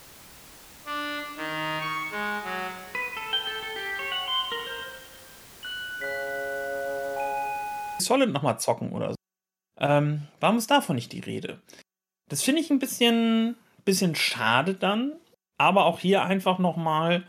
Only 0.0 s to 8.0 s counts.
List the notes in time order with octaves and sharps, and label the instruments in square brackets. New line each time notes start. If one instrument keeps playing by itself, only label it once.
[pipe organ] D4
D#3
C#6
G#3
F#3
[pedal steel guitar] B4
A4
G5
A4
A4
G4
C#5
F#5
C6
A#4
C5
[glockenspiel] F#6 F#7
[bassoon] C#3 [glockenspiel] F#6 B6
[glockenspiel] G#5 D#7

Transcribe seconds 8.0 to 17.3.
Solid noch mal zocken oder so. Ähm, warum ist davon nicht die Rede? Das finde ich ein bisschen, bisschen schade dann. Aber auch hier einfach nochmal,